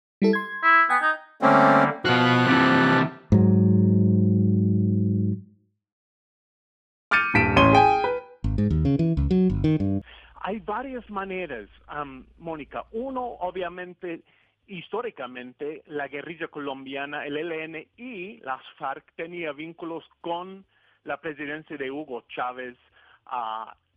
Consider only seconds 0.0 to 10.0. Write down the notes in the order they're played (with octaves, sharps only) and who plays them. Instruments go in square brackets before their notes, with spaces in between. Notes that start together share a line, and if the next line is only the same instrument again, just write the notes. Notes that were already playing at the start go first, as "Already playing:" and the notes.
[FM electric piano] G3 E4 A4
C6 G#6
[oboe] E4
[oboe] B3 [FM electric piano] G5 G#5 G#6
[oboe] D#4
[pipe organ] D3 G3 A#3 [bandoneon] A3 C4 C#4
[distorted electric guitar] B2 F#4 [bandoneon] F3 F#6 [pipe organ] F5
[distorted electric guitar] C3 E3 [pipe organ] G4 A5
[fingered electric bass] G#2 F#3
[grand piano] D6 F6 G6 A6 C#7 D#7
D#1 G2 B6 D7 E7
A1 C#4 C#5 C6 D#7 G7
G#4 G5 G#5
B4
[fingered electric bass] G#1
G#2
D#2
C#3
E3
C#2
F#3
G1
D#3
G2